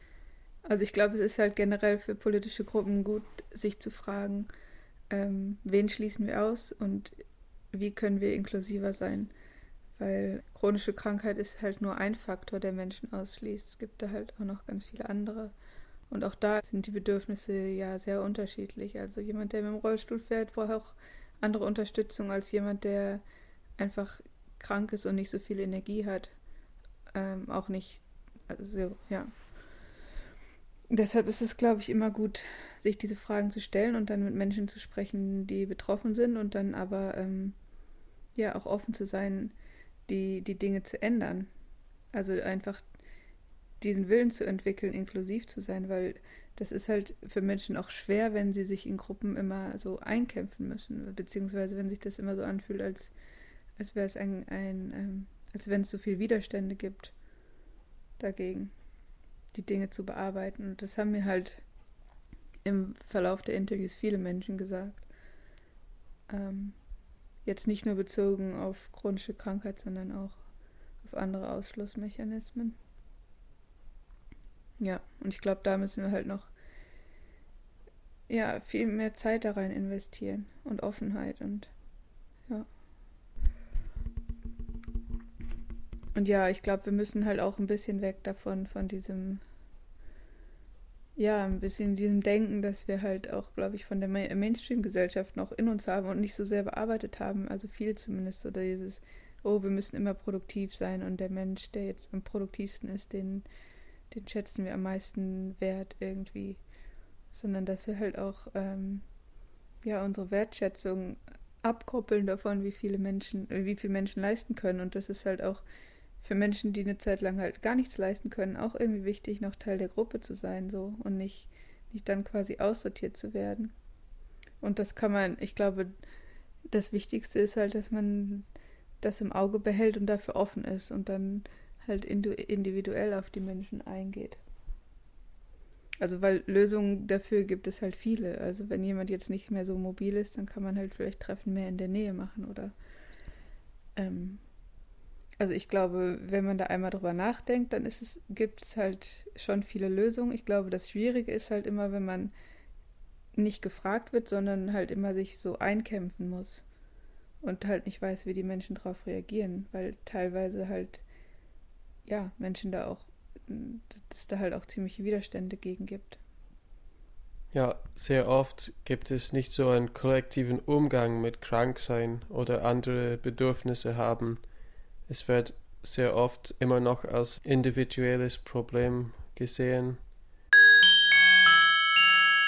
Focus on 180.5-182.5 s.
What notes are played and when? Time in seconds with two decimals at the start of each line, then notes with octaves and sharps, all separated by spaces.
180.53 G#6
180.83 G7
181.12 C#7
181.46 E6
181.62 G7
181.96 F7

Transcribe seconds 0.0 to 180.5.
Also ich glaube, es ist halt generell für politische Gruppen gut, sich zu fragen, ähm, wen schließen wir aus und wie können wir inklusiver sein. Weil chronische Krankheit ist halt nur ein Faktor, der Menschen ausschließt. Es gibt da halt auch noch ganz viele andere. Und auch da sind die Bedürfnisse ja sehr unterschiedlich. Also jemand, der mit dem Rollstuhl fährt, braucht auch andere Unterstützung als jemand, der einfach krank ist und nicht so viel Energie hat. Ähm, auch nicht, also ja, Deshalb ist es, glaube ich, immer gut, sich diese Fragen zu stellen und dann mit Menschen zu sprechen, die betroffen sind und dann aber ähm, ja auch offen zu sein, die, die Dinge zu ändern. Also einfach diesen Willen zu entwickeln, inklusiv zu sein, weil das ist halt für Menschen auch schwer, wenn sie sich in Gruppen immer so einkämpfen müssen, beziehungsweise wenn sich das immer so anfühlt, als, als wäre es ein, ein ähm, als wenn es so viel Widerstände gibt dagegen die Dinge zu bearbeiten. Und das haben mir halt im Verlauf der Interviews viele Menschen gesagt. Ähm, jetzt nicht nur bezogen auf chronische Krankheit, sondern auch auf andere Ausschlussmechanismen. Ja, und ich glaube, da müssen wir halt noch ja, viel mehr Zeit da rein investieren und Offenheit und ja. Und ja, ich glaube, wir müssen halt auch ein bisschen weg davon, von diesem, ja, ein bisschen diesem Denken, dass wir halt auch, glaube ich, von der Mainstream-Gesellschaft noch in uns haben und nicht so sehr bearbeitet haben, also viel zumindest, oder dieses, oh, wir müssen immer produktiv sein und der Mensch, der jetzt am produktivsten ist, den, den schätzen wir am meisten wert irgendwie. Sondern dass wir halt auch, ähm, ja, unsere Wertschätzung abkoppeln davon, wie viele Menschen, wie viele Menschen leisten können. Und das ist halt auch für Menschen, die eine Zeit lang halt gar nichts leisten können, auch irgendwie wichtig, noch Teil der Gruppe zu sein, so und nicht, nicht dann quasi aussortiert zu werden. Und das kann man, ich glaube, das Wichtigste ist halt, dass man das im Auge behält und dafür offen ist und dann halt individuell auf die Menschen eingeht. Also weil Lösungen dafür gibt es halt viele. Also wenn jemand jetzt nicht mehr so mobil ist, dann kann man halt vielleicht Treffen mehr in der Nähe machen oder ähm, also ich glaube, wenn man da einmal drüber nachdenkt, dann ist es, gibt es halt schon viele Lösungen. Ich glaube, das Schwierige ist halt immer, wenn man nicht gefragt wird, sondern halt immer sich so einkämpfen muss und halt nicht weiß, wie die Menschen darauf reagieren, weil teilweise halt ja Menschen da auch, dass da halt auch ziemliche Widerstände gegen gibt. Ja, sehr oft gibt es nicht so einen kollektiven Umgang mit Kranksein oder andere Bedürfnisse haben. Es wird sehr oft immer noch als individuelles Problem gesehen